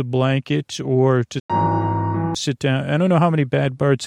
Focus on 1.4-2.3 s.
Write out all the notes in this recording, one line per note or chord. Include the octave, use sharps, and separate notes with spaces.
G#1 G#2 E3 A#5
A#5
E3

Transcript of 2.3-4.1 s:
sit down. I don't know how many bad bards